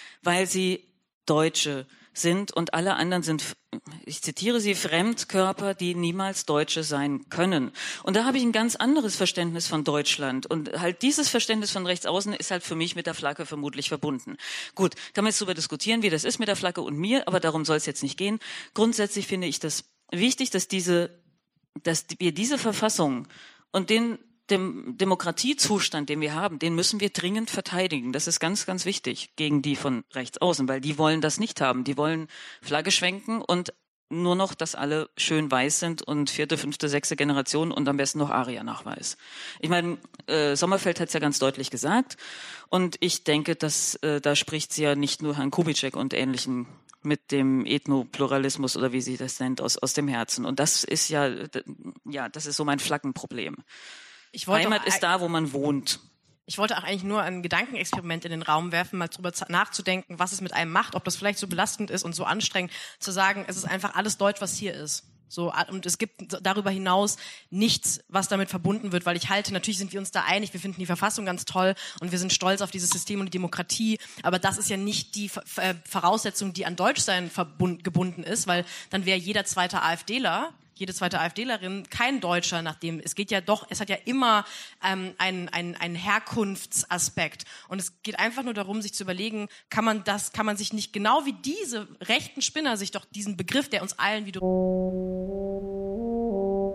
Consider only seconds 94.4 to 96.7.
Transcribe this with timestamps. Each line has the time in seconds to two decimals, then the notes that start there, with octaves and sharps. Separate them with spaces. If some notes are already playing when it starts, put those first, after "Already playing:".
Already playing: F#3
94.91 F#3
95.26 G3
95.61 G3
95.97 A#3
96.31 G3